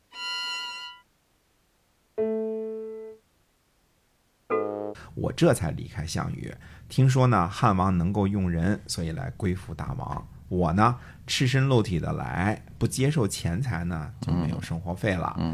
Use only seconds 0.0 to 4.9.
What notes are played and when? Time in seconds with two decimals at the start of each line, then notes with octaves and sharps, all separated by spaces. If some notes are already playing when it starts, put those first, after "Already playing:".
0.15 B5 F6
2.18 A3
4.50 G#2 F#4 A4 B4